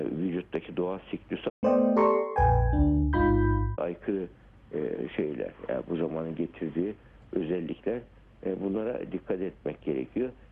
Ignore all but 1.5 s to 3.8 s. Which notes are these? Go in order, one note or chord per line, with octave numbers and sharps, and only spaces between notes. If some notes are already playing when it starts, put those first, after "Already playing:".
A3 B3 C5 D5 D#5 G5
G4 A4 D5 A#5 C6 C#6
A#1 F2 B4 G5 G#5
D2 D4
A1 G#2 D#4 F4 B5 G6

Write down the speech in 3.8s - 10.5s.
aykırı e, şeyler. Yani bu zamanın getirdiği özellikler. Bunlara dikkat etmek gerekiyor.